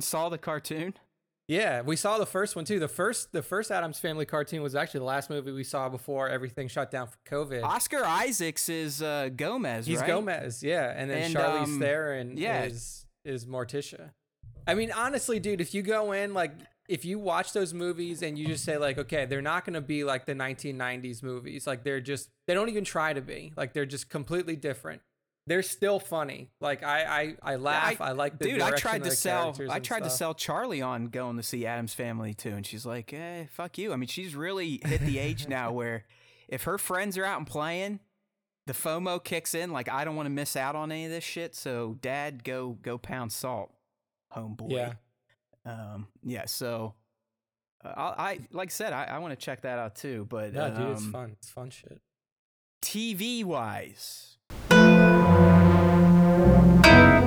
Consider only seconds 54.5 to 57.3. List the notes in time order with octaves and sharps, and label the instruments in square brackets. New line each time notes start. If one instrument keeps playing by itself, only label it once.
[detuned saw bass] F3 [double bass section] A3 [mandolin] B4
[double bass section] F#2 E3 F#3
C2 G2 F#3
[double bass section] F#1 B3 [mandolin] D#4 E4 G6